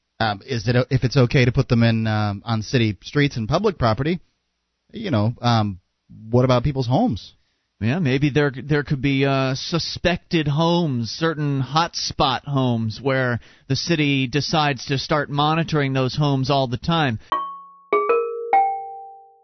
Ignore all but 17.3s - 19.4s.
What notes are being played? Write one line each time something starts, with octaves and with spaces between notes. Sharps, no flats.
C#6
G#4
A#4
G5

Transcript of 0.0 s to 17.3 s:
um, is it if it's okay to put them in um, on city streets and public property you know um, what about people's homes yeah, maybe there there could be uh, suspected homes, certain hotspot homes, where the city decides to start monitoring those homes all the time.